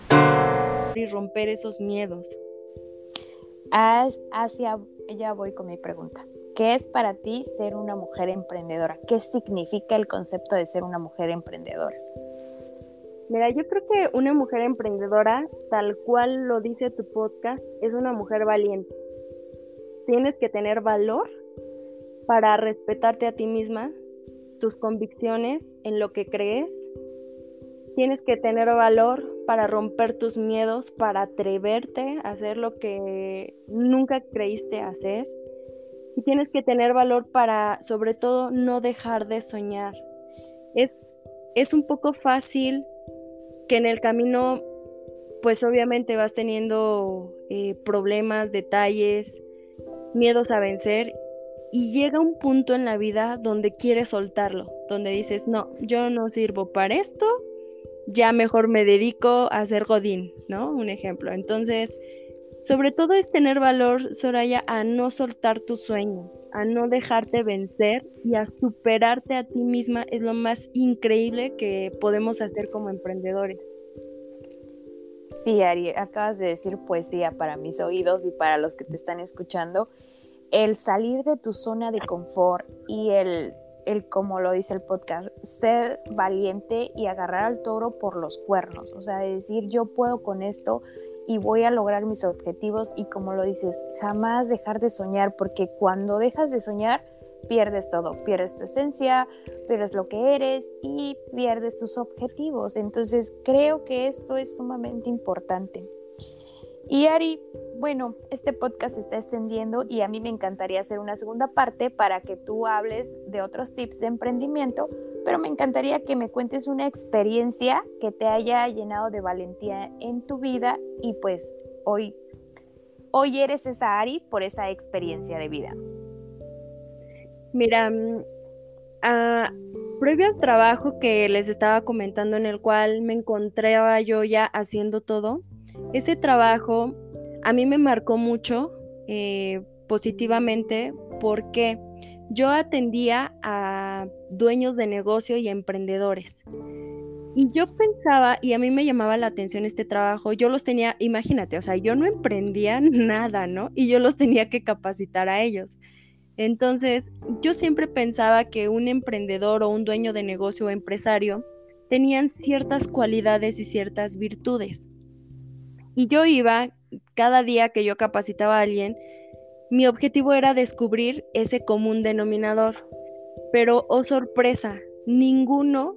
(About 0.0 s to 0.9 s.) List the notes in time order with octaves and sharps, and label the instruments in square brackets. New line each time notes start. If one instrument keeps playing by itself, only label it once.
[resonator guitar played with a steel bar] B2 D3 F#3 A#3 F#4 C5